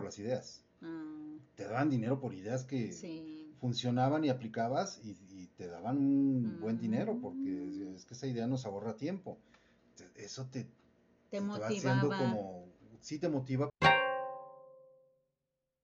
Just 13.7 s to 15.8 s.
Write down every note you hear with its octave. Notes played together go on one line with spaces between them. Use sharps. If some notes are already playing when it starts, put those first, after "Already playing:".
C5 C#5 G5 A#5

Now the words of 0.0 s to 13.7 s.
las ideas. Ah, Te daban dinero por ideas que sí. funcionaban y aplicabas y, y te daban un buen dinero porque Mm. es que esa idea nos ahorra tiempo. Eso te, Te te va haciendo motivaba. como, sí te motiva,